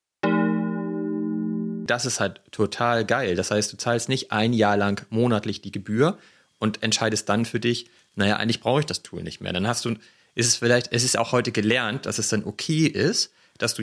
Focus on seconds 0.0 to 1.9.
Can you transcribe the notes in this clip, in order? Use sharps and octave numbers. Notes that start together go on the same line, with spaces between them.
F3 A3 D#4 G4